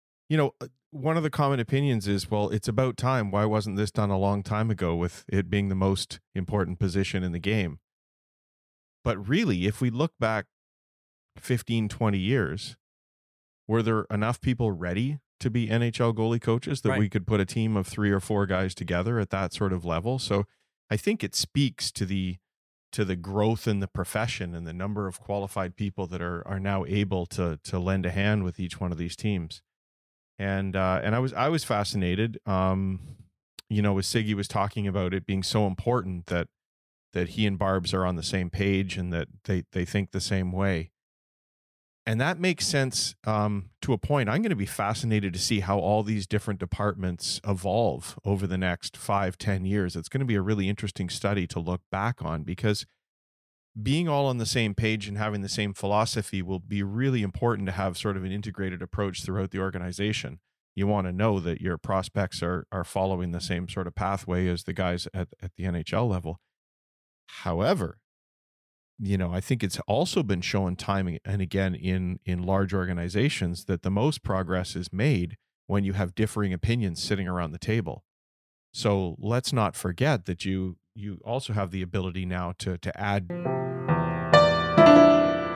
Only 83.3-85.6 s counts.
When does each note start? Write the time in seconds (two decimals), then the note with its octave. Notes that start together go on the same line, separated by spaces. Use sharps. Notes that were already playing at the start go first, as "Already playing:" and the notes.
Already playing: F3
83.45 C3
83.89 E2
84.33 E2 D5
84.77 F3 E4
84.86 D4
84.96 E4